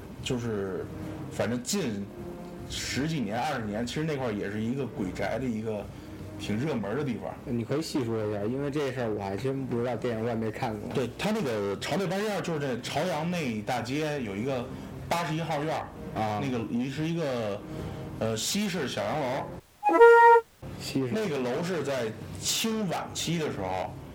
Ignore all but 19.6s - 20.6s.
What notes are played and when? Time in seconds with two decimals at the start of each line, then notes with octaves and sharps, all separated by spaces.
19.83 G#5
19.91 E4
19.99 A#4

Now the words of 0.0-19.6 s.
就是反正近十几年、二十年，其实那块儿也是一个鬼宅的一个挺热门的地方。你可以细说一下，因为这事儿我还真不知道，电影我也没看过。对他那个朝内八十一号，就是这朝阳内大街有一个八十一号院儿啊那个也是一个呃西式小洋楼。